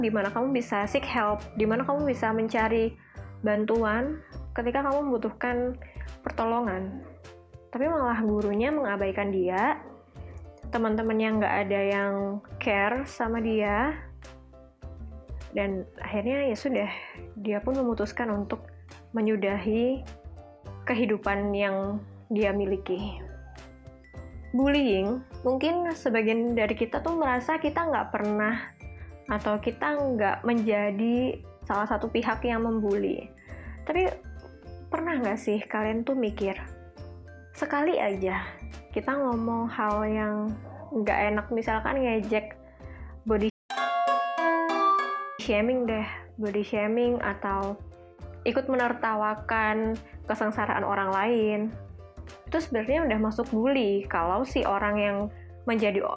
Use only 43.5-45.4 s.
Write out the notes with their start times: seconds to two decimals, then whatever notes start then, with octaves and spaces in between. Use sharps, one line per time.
43.70 G5
43.77 C#5 F5
44.07 C#5
44.38 E4
44.69 G4 D6
44.99 C#5